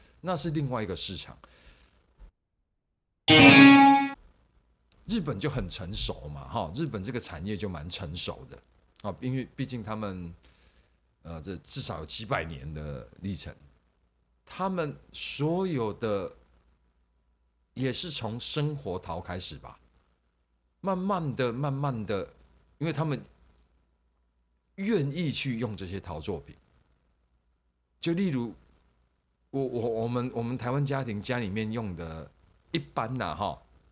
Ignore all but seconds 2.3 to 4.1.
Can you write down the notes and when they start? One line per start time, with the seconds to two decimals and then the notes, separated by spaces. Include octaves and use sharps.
3.30 D#3
3.39 C#3
3.49 C#4